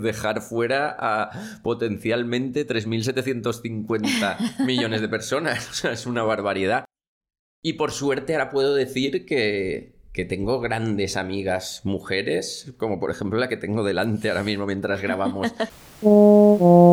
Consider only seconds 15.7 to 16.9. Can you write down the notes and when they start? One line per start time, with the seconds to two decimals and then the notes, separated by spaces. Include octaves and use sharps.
16.04 G#3
16.60 F3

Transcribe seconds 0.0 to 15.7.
dejar fuera a potencialmente 3.750 millones de personas. O sea, es una barbaridad. Y por suerte ahora puedo decir que, que tengo grandes amigas mujeres, como por ejemplo la que tengo delante ahora mismo mientras grabamos